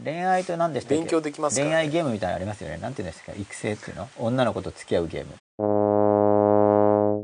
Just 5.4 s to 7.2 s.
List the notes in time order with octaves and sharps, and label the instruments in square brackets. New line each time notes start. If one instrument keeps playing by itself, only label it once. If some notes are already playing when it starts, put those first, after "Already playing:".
[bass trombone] G#2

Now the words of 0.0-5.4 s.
恋愛と何でしたっけ？勉強できますね。恋愛ゲームみたいなのありますよね。なんていうんですか育成っていうの？女の子と付き合うゲーム。